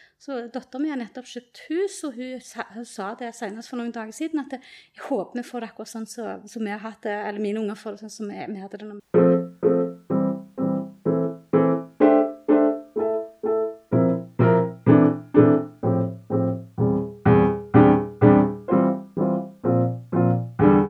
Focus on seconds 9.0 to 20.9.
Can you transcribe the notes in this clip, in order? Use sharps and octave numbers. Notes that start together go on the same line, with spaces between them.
F3 A3 C4
F3 A3 C4
E3 G3 C4
E3 G3 C4
E3 A3 C4
E3 A3 C4
A3 D4 G4 C5 E5
A3 D4 G4 C5 E5
A3 E4 A4 E5
A3 E4 A4 E5
C3 F3 C4 E4 A#4
C3 F3 C4 E4 A#4
C3 E3 A3 D4
C3 E3 A3 D4
A2 F3 C4 G4
A2 F3 C4 G4
E2 C3 G3
E2 C3 G3
E2 C3 G3 D4 G4
E2 C3 G3 D4 G4
E3 G3 C4 F4 C5
E3 G3 C4 F4 C5
A#2 F3 C4 F4
A#2 F3 C4 F4
E2 D3 G3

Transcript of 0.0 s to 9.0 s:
Så dattera mi har nettopp kjøpt hus, og hun sa, hun sa det senest for noen dager siden, at jeg håper vi får det akkurat sånn som så, så vi har hatt det, eller mine unger får det sånn som vi, vi hadde det når